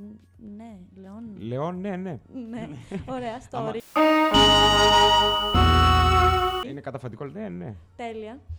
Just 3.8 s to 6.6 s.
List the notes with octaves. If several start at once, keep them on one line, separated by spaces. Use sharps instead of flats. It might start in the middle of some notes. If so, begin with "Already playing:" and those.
D#4 D#6
G1 G#3 C#4 A#5 F#7
A#1 E2 F#4 E6